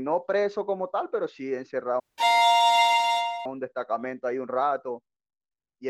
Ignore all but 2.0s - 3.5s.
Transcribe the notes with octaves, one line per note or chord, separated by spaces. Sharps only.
F5 A#5